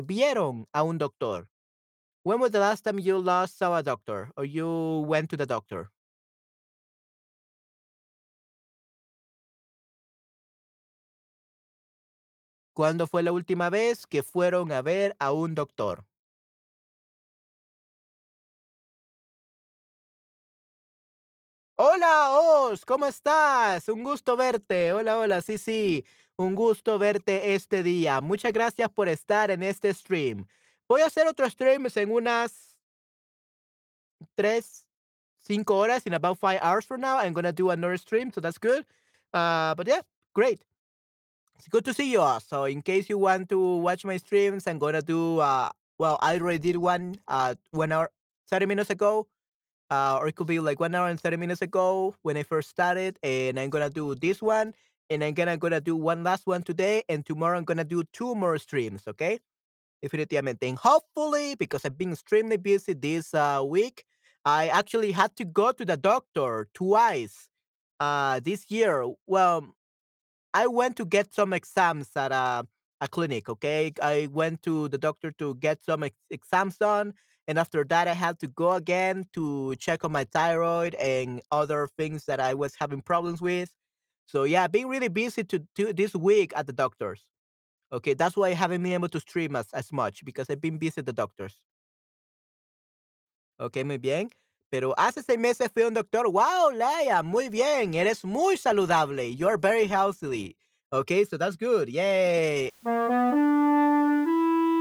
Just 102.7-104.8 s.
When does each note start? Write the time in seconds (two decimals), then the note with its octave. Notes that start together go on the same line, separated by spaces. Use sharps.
102.86 A#3
103.09 B3
103.32 D4
104.26 E4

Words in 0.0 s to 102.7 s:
vieron a un doctor. When was the last time you a doctor? ¿Cuándo fue la última vez que fueron a ver a un doctor? Hola, Oz, ¿cómo estás? Un gusto verte. Hola, hola, sí, sí. Un gusto verte este día. Muchas gracias por estar en este stream. Voy a hacer otros streams en unas tres, cinco horas. In about five hours from now, I'm gonna do another stream, so that's good. Uh, but yeah, great. It's good to see you all. So, in case you want to watch my streams, I'm gonna do. Uh, well, I already did one. Uh, one hour, thirty minutes ago uh, or it could be like one hour and 30 minutes ago when I first started. And I'm gonna do this one, and I'm gonna gonna do one last one today, and tomorrow I'm gonna do two more streams. Okay, definitivamente. And hopefully, because I've been extremely busy this uh, week, I actually had to go to the doctor twice uh, this year. Well, I went to get some exams at a, a clinic. Okay, I went to the doctor to get some ex- exams done and after that, I had to go again to check on my thyroid and other things that I was having problems with. So yeah, being really busy to, to this week at the doctors. Okay, that's why I haven't been able to stream as, as much because I've been busy at the doctors. Okay, muy bien. Pero hace seis meses fui a un doctor. Wow, Leia, muy bien. Eres muy saludable. You're very healthy. Okay, so that's good. Yay.